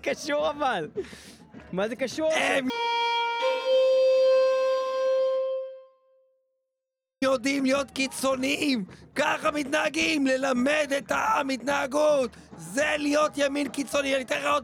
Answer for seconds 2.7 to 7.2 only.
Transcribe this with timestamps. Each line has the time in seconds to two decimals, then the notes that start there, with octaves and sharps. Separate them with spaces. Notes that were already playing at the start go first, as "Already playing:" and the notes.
Already playing: A#4
3.40 C5